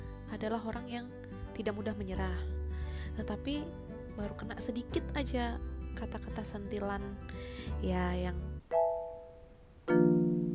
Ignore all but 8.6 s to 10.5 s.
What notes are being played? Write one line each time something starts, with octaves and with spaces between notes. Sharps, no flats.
B4 E5 G#5 A5
D#3 F3 A#3 D4 F4 B4